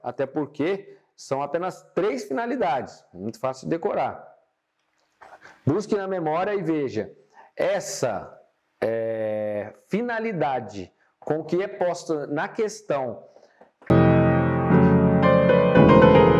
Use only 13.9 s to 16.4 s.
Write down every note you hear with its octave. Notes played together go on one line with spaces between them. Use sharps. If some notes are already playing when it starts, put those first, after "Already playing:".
Already playing: F2 C3 E3 A3 C#5 D#5
F2 C#3 F#3 A3
C5 D5
B4 C#5
E1 D2 C#3 E3 G#3 B4 C#5
A#4 C5
A4 B4
G#4 A#4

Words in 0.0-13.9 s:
até porque são apenas três finalidades, muito fácil de decorar. Busque na memória e veja essa é, finalidade com que é posta na questão,